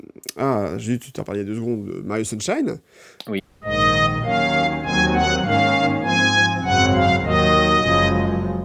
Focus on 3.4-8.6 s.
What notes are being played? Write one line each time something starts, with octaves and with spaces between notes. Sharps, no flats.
A#1 G#2 D#3 D#5
D#2 D#3 F#3 C#4 F5
D#2 D#3 F#3 C4 G#5
F#5
G#2 D#3 A#3 C#4 F5
G#2 F3 C4 G#5
G#1 F#2 C#3 F#3 C4 F#5
F5
D#2 D#3 F#3 D#5
F#1 F#2 C#3 F3 G#3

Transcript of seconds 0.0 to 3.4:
Ah, j'ai tu t'en parlais il y a deux secondes, de Mario Sunshine. Oui.